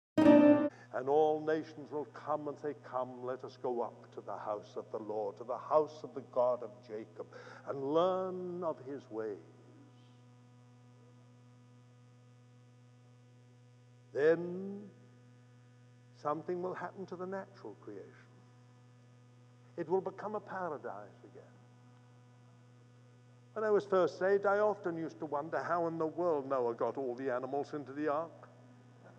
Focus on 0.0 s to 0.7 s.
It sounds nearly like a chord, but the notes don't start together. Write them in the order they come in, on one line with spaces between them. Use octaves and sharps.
D#4 C4 D4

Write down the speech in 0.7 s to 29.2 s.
and all nations will come and say, Come, let us go up to the house of the Lord, to the house of the God of Jacob, and learn of his ways. Then something will happen to the natural creation. It will become a paradise again. When I was first saved, I often used to wonder how in the world Noah got all the animals into the ark.